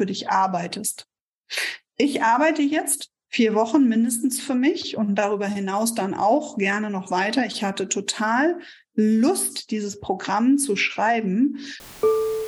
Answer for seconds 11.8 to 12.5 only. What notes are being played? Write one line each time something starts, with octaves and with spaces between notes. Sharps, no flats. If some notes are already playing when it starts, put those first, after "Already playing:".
A4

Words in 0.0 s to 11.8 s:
dich arbeitest. Ich arbeite jetzt vier Wochen mindestens für mich und darüber hinaus dann auch gerne noch weiter. Ich hatte total Lust, dieses Programm zu schreiben.